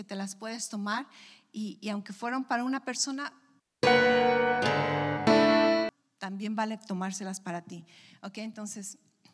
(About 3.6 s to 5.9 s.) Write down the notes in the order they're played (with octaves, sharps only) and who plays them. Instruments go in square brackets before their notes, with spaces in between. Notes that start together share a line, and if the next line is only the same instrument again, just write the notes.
[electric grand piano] G1 A#3 F#5 [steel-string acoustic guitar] A#4 B4
[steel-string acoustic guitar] G#2 D3
[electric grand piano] A3 D4 [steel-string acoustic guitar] E4